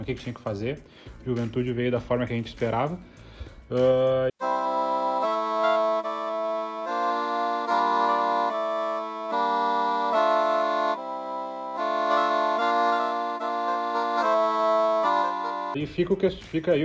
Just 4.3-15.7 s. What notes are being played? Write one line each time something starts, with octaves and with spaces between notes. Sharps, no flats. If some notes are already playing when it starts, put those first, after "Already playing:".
G3 C4 E4 C5
A3 E4 E5
F5
A3 E4 D5
A#3 D4 F4 C5
G3 A#3 D4 F4 A#4
D5
A3 E4 D5
G3 A#3 D4
A3 D4 F4 E5
G3 C4 E4
A3 D4 F4
D5
E5
A#3 D4 F4 F5
F5
E5
A#3 D4 F4 E5
C5
A#4
A#4
A3 E4 C5
G3 D4 F4 D5
C5
A#4